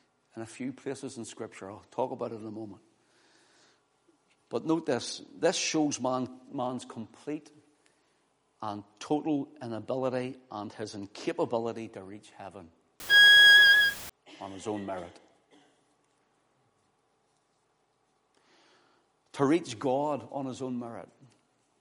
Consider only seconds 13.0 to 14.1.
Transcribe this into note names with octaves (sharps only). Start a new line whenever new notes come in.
G#6